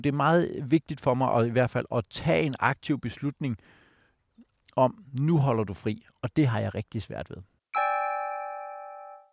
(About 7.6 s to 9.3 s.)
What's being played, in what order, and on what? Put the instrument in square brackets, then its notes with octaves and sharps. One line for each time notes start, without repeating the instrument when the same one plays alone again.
[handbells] D5 G5 G#5 E6 D7